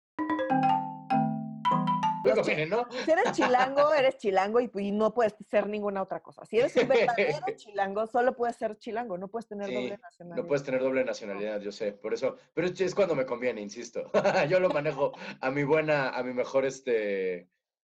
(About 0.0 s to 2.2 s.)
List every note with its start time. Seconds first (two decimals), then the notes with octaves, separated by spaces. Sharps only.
0.19 D#4
0.30 D#4
0.39 C5
0.50 D#3 G3 C4 G5
0.63 G5
0.69 A5
1.10 D#3 A3 C4 G5
1.65 B5
1.71 E3 G3 B3 C6
1.87 B5
2.03 A5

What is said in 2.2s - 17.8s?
me conviene no. Si eres chilango, eres chilango y, no puedes ser ninguna otra cosa. Si eres un verdadero chilango, solo puedes ser chilango, no puedes tener doble nacionalidad. No puedes tener doble nacionalidad, yo sé, por eso, pero es cuando me conviene, insisto. yo lo manejo a mi buena, a mi mejor este